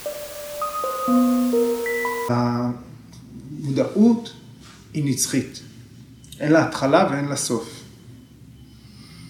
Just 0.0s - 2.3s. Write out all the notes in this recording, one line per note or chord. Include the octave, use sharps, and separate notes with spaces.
D5
D#6
C5
B3
A#4
B6
B5